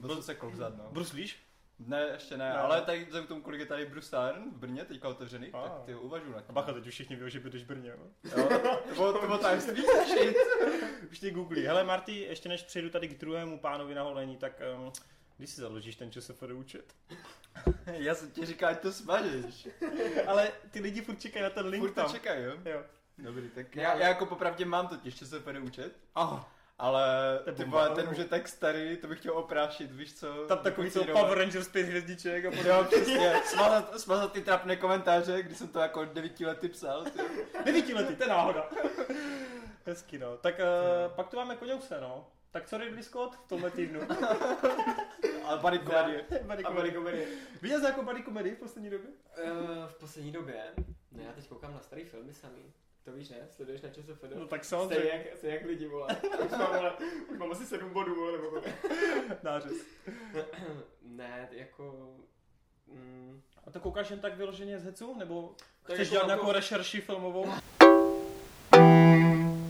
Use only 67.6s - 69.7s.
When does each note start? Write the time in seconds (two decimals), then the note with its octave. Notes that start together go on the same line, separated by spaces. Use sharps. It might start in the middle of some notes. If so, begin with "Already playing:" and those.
67.81 E4 G4 C#5
68.73 E3 G3 B3 G4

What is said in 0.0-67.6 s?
Byl se klouzat, no. Bruslíš? Ne, ještě ne, Ne. ale tady vzhledem k tomu, kolik je tady Brustárn v Brně, teďka otevřený, A. tak ty uvažuji na A tím. bacha, teď už všichni ví, že bydlíš v Brně, jo? Jo, to bylo, to bylo tajemství. Už tě googlí. Hele, Marty, ještě než přejdu tady k druhému pánovi na holení, tak um, když si založíš ten ČSFD účet? Já jsem ti říkal, ať to smažeš. Ale ty lidi furt čekají na ten link Furt to tam. čekaj, jo? Jo. Dobrý, tak já, já jako popravdě mám totiž ČSFD účet, Aha, ale ty vole, ten už je tak starý, to bych chtěl oprášit, víš co? tam takový co. Power Rangers 5 hvězdiček a podobně. Jo, přesně, smazat, smazat ty trapné komentáře, kdy jsem to jako devítilety psal. Ty. Devítiletý, to je náhoda. Hezky, no. Tak uh, pak tu máme koněuse, no. Tak co Ridley Scott v tomhle týdnu? Ale body komedie. A comedy. byly komedie. Viděl jsi jako buddy comedy v poslední době? Uh, v poslední době, no já teď koukám na starý filmy samý. To víš, ne? Sleduješ na ČSFD? No tak samozřejmě. jak, stejně jak lidi, vole. Už mám, vole, už mám asi sedm bodů, vole, nebo kolik. Nářez. Ne, jako... Mm, A to koukáš jen tak vyloženě z hecu? Nebo Tak chceš jako dělat nějakou rešerši filmovou?